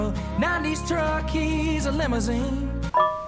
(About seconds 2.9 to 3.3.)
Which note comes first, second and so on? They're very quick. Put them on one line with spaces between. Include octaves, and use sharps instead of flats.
B5 D#5 D6